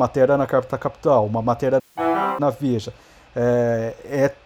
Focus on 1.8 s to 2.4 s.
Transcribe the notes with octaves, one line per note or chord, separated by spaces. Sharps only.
E3 F#5 G#5
G3 C4